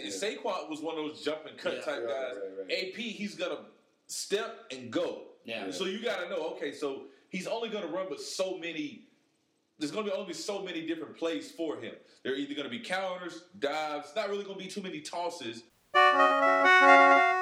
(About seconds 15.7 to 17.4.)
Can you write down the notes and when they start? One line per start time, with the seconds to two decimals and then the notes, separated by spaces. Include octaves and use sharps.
15.95 F#4 D5
16.13 C#4
16.19 D#5
16.29 C#4
16.41 F#4 E5
16.64 F#4 F#5
16.81 C#4
16.87 F5
16.99 F#4
17.10 F5
17.16 F#4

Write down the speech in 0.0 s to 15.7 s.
And Yeah. Saquon was one of those jump and cut Yeah. type Right, guys. right, right. AP, he's gonna step and go. yeah. So you got to know, okay, so he's only going to run, but so many. There's going to be only so many different plays for him. They're either going to be counters, dives. Not really going to be too many tosses.